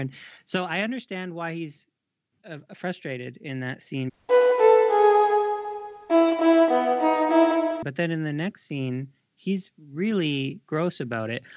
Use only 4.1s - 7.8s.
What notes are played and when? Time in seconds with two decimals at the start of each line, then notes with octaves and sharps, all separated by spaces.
4.30 B4
4.60 A4
4.90 G#4
6.11 E4
6.41 E4
6.71 B3
7.01 D#4
7.31 E4